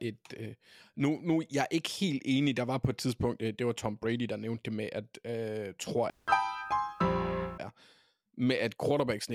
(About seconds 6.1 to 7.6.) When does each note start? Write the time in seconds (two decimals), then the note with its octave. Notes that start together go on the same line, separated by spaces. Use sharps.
6.28 G5 A5 B5 D#6 E6 G6
6.71 G#5 C6
7.00 A#1 F2 G3 B5 E6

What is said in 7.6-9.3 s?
jeg, med at quarterbacksene